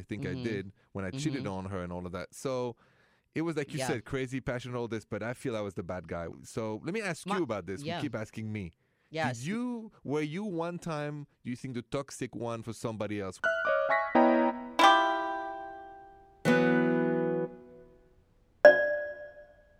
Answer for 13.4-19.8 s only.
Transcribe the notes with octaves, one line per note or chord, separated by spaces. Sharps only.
E5 F6 F#6
C#5 D#5 D6
E5 G#5 C#6 A#6 B6
B3 E4 C#5 D#5 G5 A#5
E4 F4 G4
E3 F#3 B3
D5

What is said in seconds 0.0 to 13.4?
I think Mm-hmm. I did when I cheated on her and all of that. So. It was like you Yeah. said, crazy passion, all this, but I feel I was the bad guy. So let me ask Ma- you about this. yeah. You keep asking me. Yes. Did you were you one time? Do you think the toxic one for somebody else?